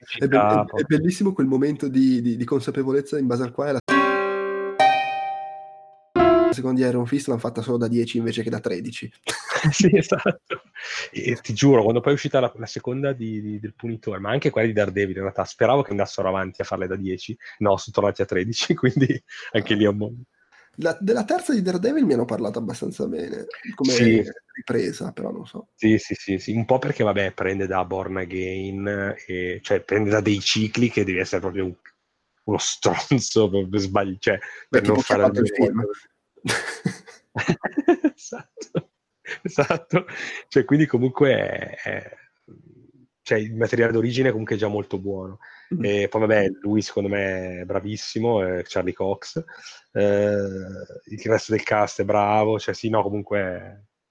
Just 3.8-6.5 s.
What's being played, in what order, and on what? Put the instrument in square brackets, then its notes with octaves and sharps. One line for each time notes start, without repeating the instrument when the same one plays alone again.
[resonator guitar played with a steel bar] G3 C4 C#4
D#5 G5
[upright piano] E4 F4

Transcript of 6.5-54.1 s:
seconda di Iron Fist l'hanno fatta solo da 10 invece che da 13. sì, esatto. E ti giuro, quando poi è uscita la, la seconda di- del Punitore, ma anche quella di Daredevil, in realtà speravo che andassero avanti a farle da 10, no, sono tornati a 13, quindi anche lì è un mondo. La- della terza di Daredevil mi hanno parlato abbastanza bene, come Sì. ripresa, però non so. Sì, sì, sì, sì, un po' perché, vabbè, prende da Born Again, e, cioè prende da dei cicli che devi essere proprio un- uno stronzo per, per sbagli- cioè, per non fare il film. esatto, esatto. Cioè, quindi comunque è- è- cioè, il materiale d'origine comunque è già molto buono. Mm. E poi vabbè, lui secondo me è bravissimo, è Charlie Cox. Eh, il resto del cast è bravo, cioè sì, no, comunque